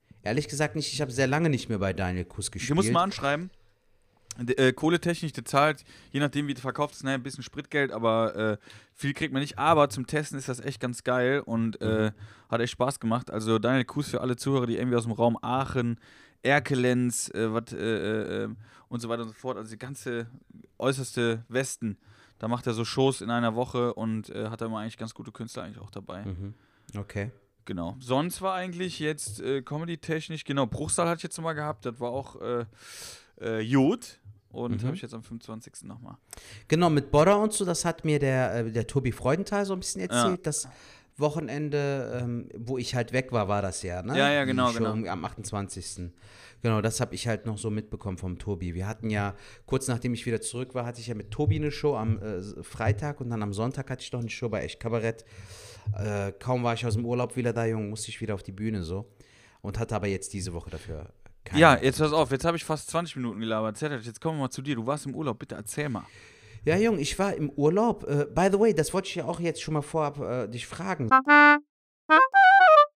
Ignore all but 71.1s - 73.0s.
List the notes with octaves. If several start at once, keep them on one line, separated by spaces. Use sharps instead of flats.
C4
D4
D#4
C5
G5
F#5
G5
F#5
D#5
D5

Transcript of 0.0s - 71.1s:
Ehrlich gesagt nicht, ich habe sehr lange nicht mehr bei Daniel Kuss gespielt. Du musst mal anschreiben. Äh, Kohletechnik, der zahlt, je nachdem wie du verkauft ist, naja, ein bisschen Spritgeld, aber äh, viel kriegt man nicht. Aber zum Testen ist das echt ganz geil und äh, hat echt Spaß gemacht. Also Daniel Kuss für alle Zuhörer, die irgendwie aus dem Raum Aachen, Erkelenz, äh, wat, äh, äh, und so weiter und so fort, also die ganze äußerste Westen, da macht er so Shows in einer Woche und hat da immer eigentlich ganz gute Künstler eigentlich auch dabei. Mhm. Okay. Genau. Sonst war eigentlich jetzt Comedy-technisch, genau, Bruchsal hatte ich jetzt nochmal gehabt, das war auch äh, Jod. Und Mhm. habe ich jetzt am 25. nochmal. Genau, mit Bodder und so, das hat mir der, äh, der Tobi Freudenthal so ein bisschen erzählt. Das Wochenende, ähm, wo ich halt weg war, war das ja, ne? Ja, ja, genau, Show genau. Am 28. Genau, das habe ich halt noch so mitbekommen vom Tobi. Wir hatten ja, kurz nachdem ich wieder zurück war, hatte ich ja mit Tobi eine Show am äh, Freitag und dann am Sonntag hatte ich noch eine Show bei Echt Kabarett. Äh, kaum war ich aus dem Urlaub wieder da, Junge, musste ich wieder auf die Bühne so. Und hatte aber jetzt diese Woche dafür keine. Ja, jetzt pass auf, jetzt habe ich fast 20 Minuten gelabert. Zertat, Jetzt kommen wir mal zu dir. Du warst im Urlaub, bitte erzähl mal. Ja, Jung, ich war im Urlaub. Äh, by the way, das wollte ich ja auch jetzt schon mal vorab äh, dich fragen.